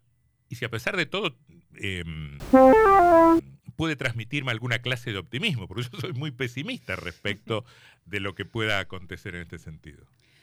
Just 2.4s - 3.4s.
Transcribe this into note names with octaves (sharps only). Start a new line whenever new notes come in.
C4
A4
G4
F4
E4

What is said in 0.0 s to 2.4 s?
y si a pesar de todo eh,